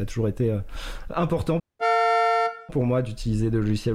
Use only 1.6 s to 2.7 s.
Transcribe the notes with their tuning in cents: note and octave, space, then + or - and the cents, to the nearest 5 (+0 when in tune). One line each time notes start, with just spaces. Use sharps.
A4 +45 F5 +0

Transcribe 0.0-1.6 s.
toujours été important